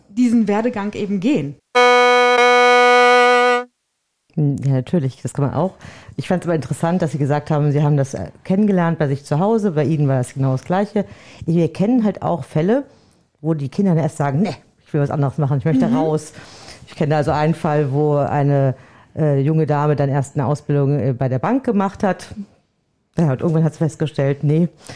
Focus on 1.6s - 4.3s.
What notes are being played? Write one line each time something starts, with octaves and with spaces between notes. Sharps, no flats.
B3
B3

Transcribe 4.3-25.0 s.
Ja, natürlich, das kann man auch. Ich fand es aber interessant, dass Sie gesagt haben, Sie haben das äh, kennengelernt bei sich zu Hause. Bei Ihnen war das genau das Gleiche. Wir kennen halt auch Fälle, wo die Kinder dann erst sagen, nee, ich will was anderes machen, ich möchte raus. Ich kenne also einen Fall, wo eine äh, junge Dame dann erst eine Ausbildung äh, bei der Bank gemacht hat. Ja, und irgendwann hat sie festgestellt, nee,